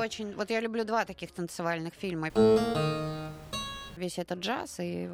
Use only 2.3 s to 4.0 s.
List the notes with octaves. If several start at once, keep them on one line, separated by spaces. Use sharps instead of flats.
A2
A#3
D#3
C#5